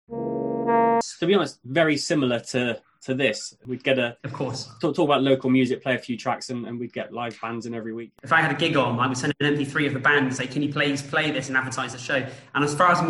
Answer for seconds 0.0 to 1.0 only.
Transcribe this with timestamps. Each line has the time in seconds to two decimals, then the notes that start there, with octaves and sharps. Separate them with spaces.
0.10 C#2 C#3 E3 A#3
0.65 A#3